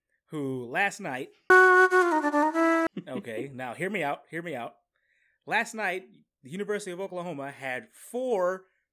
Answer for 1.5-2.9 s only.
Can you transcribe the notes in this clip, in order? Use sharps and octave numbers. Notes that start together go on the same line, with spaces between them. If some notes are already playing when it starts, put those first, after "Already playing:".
Already playing: F#4
F#4
F4
D#4
D4
D4
D#4
E4